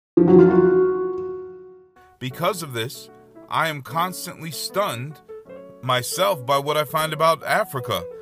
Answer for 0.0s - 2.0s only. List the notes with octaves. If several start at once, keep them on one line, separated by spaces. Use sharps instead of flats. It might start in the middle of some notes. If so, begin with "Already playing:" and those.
F3
F#3
F4
F#4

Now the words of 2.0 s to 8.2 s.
Because of this, I am constantly stunned myself by what I find about Africa.